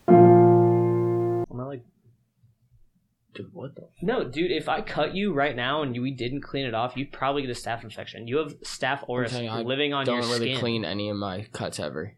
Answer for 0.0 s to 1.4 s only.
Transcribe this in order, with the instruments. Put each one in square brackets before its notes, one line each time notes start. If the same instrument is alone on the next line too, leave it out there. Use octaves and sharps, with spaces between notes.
[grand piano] A#2 F3 F4